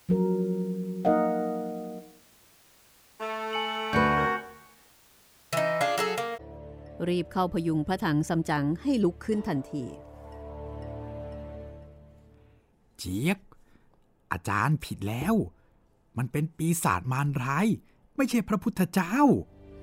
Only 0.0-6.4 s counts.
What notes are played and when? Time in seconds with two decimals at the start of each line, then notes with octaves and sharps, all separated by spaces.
0.09 F3 F#3 A#4
1.05 A#3 D#4 A#4 D#5 F5 F#5
3.20 A3 A4
3.53 G#5 C#7 F#7
3.93 D2 F#4 B4 G6 C#7
4.16 C3 A#4
5.53 E3 D#4
5.81 D4 F4 G#4
5.98 F#3 G#4 A4
6.18 A#3